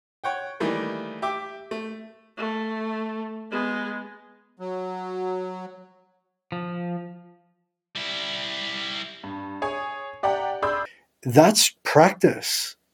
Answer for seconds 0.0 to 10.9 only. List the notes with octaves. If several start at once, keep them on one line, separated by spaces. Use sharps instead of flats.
C#5 F#5 G5
D#3 E3 G3 A3 A#3
G4 E5 D6
A3
A3
G#3 B3
F#3
F3
G3 E4
G2
G#4 C#5 G#5
G4 D5 F#5 G5 A#5
G#4 D5 B5 C6 E6 G6